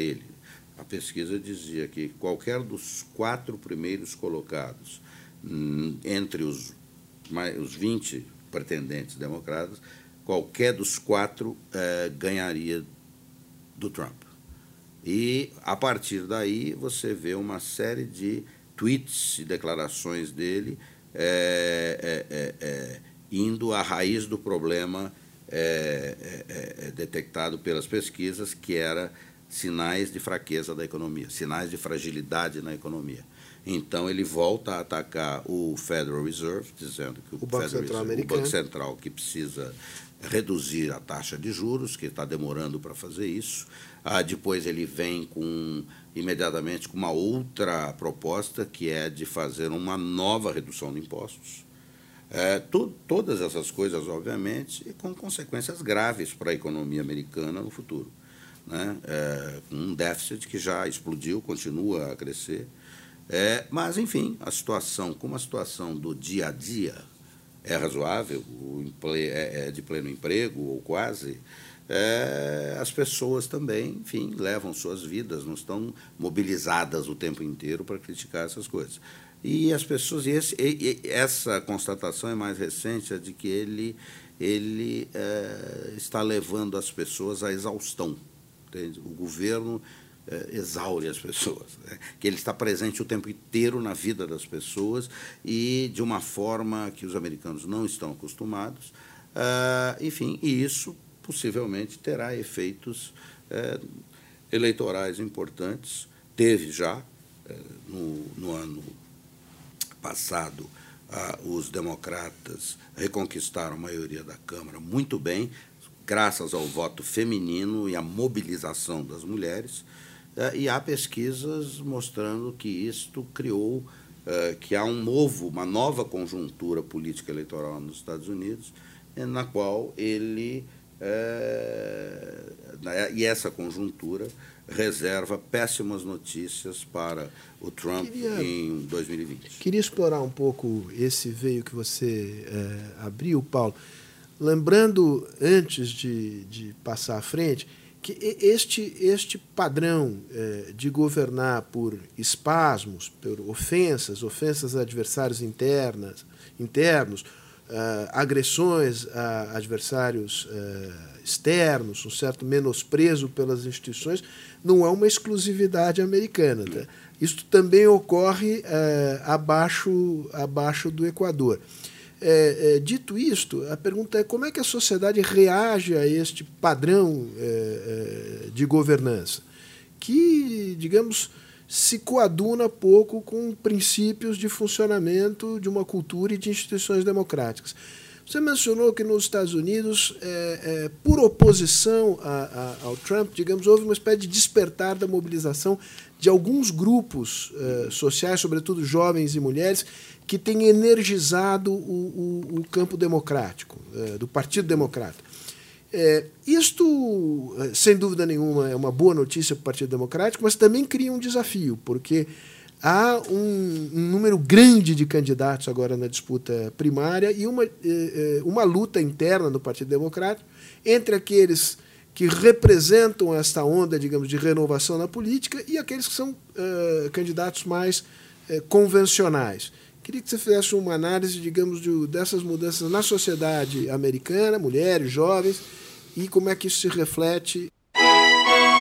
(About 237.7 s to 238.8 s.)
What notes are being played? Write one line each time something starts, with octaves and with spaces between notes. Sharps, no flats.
B3 E4 G#4 B5
B3 E4 C#6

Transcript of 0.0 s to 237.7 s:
ele. A pesquisa dizia que qualquer dos quatro primeiros colocados, hum, entre os, os 20 pretendentes democratas, qualquer dos quatro é, ganharia do Trump. E, a partir daí, você vê uma série de tweets e declarações dele é, é, é, é indo à raiz do problema é, detectado pelas pesquisas, que era sinais de fraqueza da economia, sinais de fragilidade na economia. Então ele volta a atacar o Federal Reserve, dizendo que o, o Banco, Central, Reserve, o Banco Central que precisa reduzir a taxa de juros, que está demorando para fazer isso. Ah, depois ele vem com imediatamente com uma outra proposta que é de fazer uma nova redução de impostos. É, tu, todas essas coisas, obviamente, com consequências graves para a economia americana no futuro. Né? É, um déficit que já explodiu, continua a crescer. É, mas, enfim, a situação, como a situação do dia a dia é razoável, o é, é de pleno emprego, ou quase, é, as pessoas também, enfim, levam suas vidas, não estão mobilizadas o tempo inteiro para criticar essas coisas. E as pessoas, e, esse, e, e essa constatação é mais recente, é de que ele, ele é, está levando as pessoas à exaustão. Entende? O governo é, exaure as pessoas, né? que ele está presente o tempo inteiro na vida das pessoas e de uma forma que os americanos não estão acostumados. Uh, enfim, e isso possivelmente terá efeitos é, eleitorais importantes. Teve já, é, no, no, ano passado, ah, os democratas reconquistaram a maioria da Câmara muito bem, graças ao voto feminino e à mobilização das mulheres. É, e há pesquisas mostrando que isto criou, é, que há um novo, uma nova conjuntura política eleitoral nos Estados Unidos, na qual ele é, né, e essa conjuntura reserva péssimas notícias para o Trump queria, em 2020. Queria explorar um pouco esse veio que você é, abriu, Paulo. Lembrando, antes de, de passar à frente, que este, este padrão é, de governar por espasmos, por ofensas, ofensas a adversários internas, internos, agressões a adversários uh, externos, um certo menosprezo pelas instituições, não é uma exclusividade americana. Tá? Isso também ocorre uh, abaixo, abaixo do Equador. É, é, dito isto, a pergunta é como é que a sociedade reage a este padrão é, de governança, que, digamos, se coaduna pouco com princípios de funcionamento de uma cultura e de instituições democráticas. Você mencionou que nos Estados Unidos, é, é, por oposição a, a, ao Trump, digamos, houve uma espécie de despertar da mobilização de alguns grupos é, sociais, sobretudo jovens e mulheres, que têm energizado o, o, o campo democrático, é, do Partido Democrata. É, isto, é, sem dúvida nenhuma, é uma boa notícia para o Partido Democrático, mas também cria um desafio, porque há um, um número grande de candidatos agora na disputa primária e uma, é, é, uma luta interna no Partido Democrático entre aqueles que representam esta onda, digamos, de renovação na política e aqueles que são candidatos mais convencionais. Queria que você fizesse uma análise, digamos, de, dessas mudanças na sociedade americana, mulheres, jovens, e como é que isso se reflete